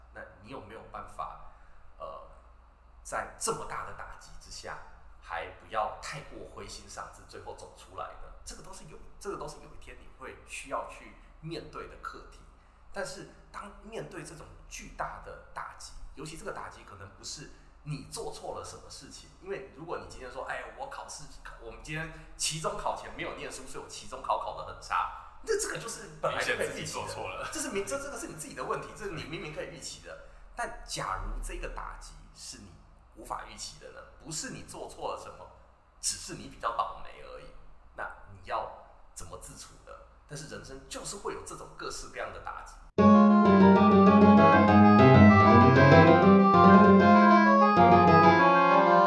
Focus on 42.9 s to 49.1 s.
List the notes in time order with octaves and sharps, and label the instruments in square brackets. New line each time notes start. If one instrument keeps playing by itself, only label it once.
[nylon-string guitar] G#3 [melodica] C#5
[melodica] F4
F4
[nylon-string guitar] G3 [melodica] E4
[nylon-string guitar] G3 [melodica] A#4
[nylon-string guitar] G#3 [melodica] G4
[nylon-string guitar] G3 [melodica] G4
[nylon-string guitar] G#3 [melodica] C#4
[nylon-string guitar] G#3 [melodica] C#4
[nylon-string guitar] E3 [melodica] C#4
[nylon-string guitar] G#2 [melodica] C5
[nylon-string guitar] G#2 [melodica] G#4
[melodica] G#4
[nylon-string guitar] C3 [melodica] E5
[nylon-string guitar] G#2 [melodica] E5
[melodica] G4
[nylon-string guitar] G#2
[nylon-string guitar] A#2 [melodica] E4
[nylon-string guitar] C3 [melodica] E4
[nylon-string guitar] C#3 [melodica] C5
[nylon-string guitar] E3 [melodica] C4
[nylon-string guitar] F3 [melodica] C4
[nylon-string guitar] G3 [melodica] G4
[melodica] G4
[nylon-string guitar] F3 [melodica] F4
[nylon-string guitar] G3
[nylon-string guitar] G#3 [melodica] C5
[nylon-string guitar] G3 [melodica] C5
[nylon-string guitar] G#3 [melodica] F4
[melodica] E4
E4
C#5
G#4
[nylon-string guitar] F3 [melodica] A#3
[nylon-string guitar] F3 [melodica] G#4
[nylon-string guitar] E3 [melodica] G#4
[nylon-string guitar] F3 [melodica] E4
[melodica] C#4
C5
G3
F4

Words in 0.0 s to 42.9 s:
那你有没有办法，呃，在这么大的打击之下，还不要太过灰心丧志，最后走出来呢？这个都是有，这个都是有一天你会需要去面对的课题。但是，当面对这种巨大的打击，尤其这个打击可能不是你做错了什么事情，因为如果你今天说，哎，我考试，我们今天期中考前没有念书，所以我期中考考得很差。那这个就是本来就可以预期的，这是明这这个是你自己的问题，这是你明明可以预期的。但假如这个打击是你无法预期的呢？不是你做错了什么，只是你比较倒霉而已。那你要怎么自处呢？但是人生就是会有这种各式各样的打击。